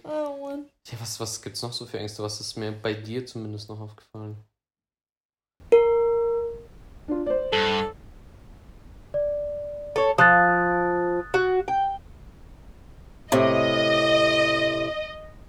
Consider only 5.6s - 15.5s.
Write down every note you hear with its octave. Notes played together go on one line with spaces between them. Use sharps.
A#4
D4 F4
C5 D5
G2 A4
D5
A4 C#5
F3 D#6 F#6 A6
F#4
G5
A2 C3 D#5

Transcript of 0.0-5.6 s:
Oh Mann. Ja, was, was gibt's noch so für Ängste? Was ist mir bei dir zumindest noch aufgefallen?